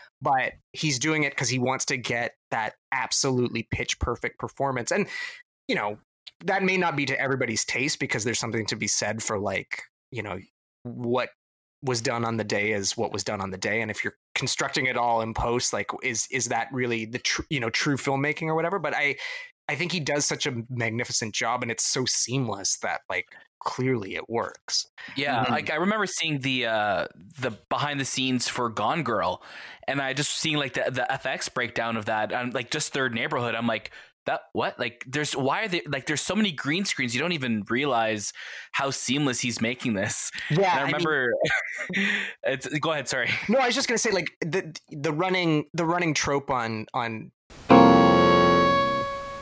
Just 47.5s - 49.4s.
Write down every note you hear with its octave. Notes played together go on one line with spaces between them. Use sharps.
C2 F2 A#3 C4 C#5